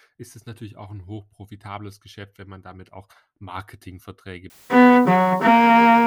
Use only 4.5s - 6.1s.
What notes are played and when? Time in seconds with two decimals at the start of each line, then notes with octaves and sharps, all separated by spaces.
4.71 B3
5.07 F#3
5.42 A#3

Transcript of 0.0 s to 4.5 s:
ist es natürlich auch ein hochprofitables Geschäft, wenn man damit auch Marketingverträge